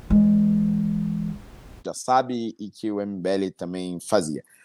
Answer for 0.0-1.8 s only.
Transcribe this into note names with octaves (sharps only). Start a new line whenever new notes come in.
E3 G#3